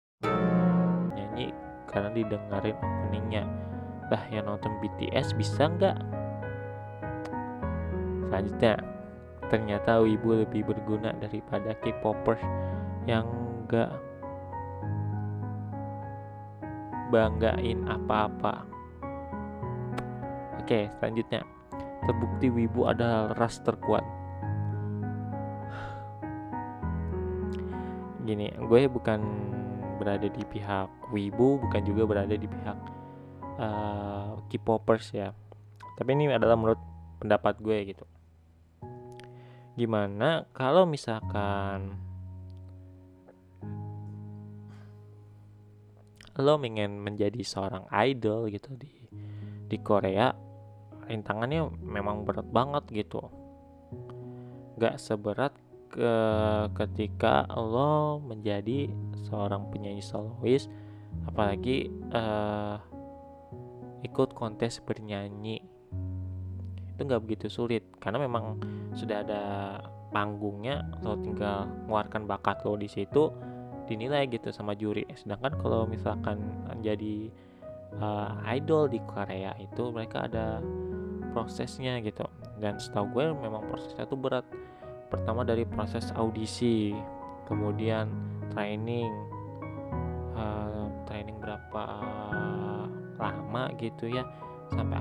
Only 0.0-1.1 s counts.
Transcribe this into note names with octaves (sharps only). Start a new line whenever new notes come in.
B1 D#3 F3 F#3 G#3 A4